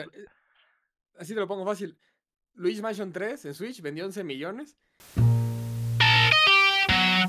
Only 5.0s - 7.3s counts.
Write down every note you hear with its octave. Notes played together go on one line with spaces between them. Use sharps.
A#1 A#2
A#4 A5
D#5
G4
F#3 B3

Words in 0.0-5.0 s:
Eh, eh, Así te lo pongo fácil. Luigi Mansion 3 en Switch vendió 11 millones.